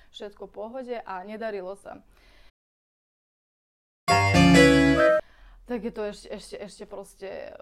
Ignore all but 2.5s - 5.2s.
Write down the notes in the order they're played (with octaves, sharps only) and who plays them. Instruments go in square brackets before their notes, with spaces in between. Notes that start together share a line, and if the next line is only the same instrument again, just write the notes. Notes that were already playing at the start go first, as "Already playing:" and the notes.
[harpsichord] G2 F5 [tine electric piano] A#5 C#6
[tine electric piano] C#2 D3 [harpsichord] F3 D5 [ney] C#4
[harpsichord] E4 B4 C#5
[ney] D#5 [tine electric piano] D#6 E6 G6